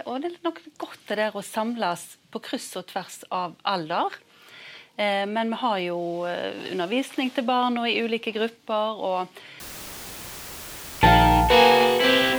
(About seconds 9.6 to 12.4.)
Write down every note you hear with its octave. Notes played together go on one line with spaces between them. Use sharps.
A#1 D#3 F5 A5
A#3 F#4 G#4 B4 G#5
C4 E4 G4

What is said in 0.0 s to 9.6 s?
Og det er nok godt det der å samles på kryss og tvers av alder. Eh, men vi har jo eh, undervisning til barn og i ulike grupper. og